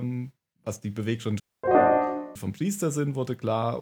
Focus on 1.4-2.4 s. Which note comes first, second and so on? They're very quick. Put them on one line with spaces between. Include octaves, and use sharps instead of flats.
C5 F#4 D#5 D4